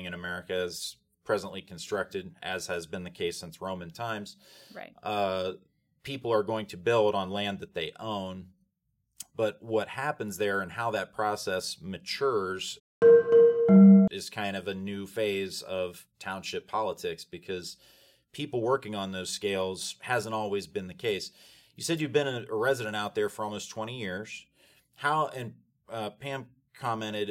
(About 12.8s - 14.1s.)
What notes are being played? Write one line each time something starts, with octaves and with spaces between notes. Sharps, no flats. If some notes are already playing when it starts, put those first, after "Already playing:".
A#4
A#4
G3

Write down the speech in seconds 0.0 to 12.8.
in America as presently constructed, as has been the case since Roman times Right. uh, people are going to build on land that they own. But what happens there and how that process matures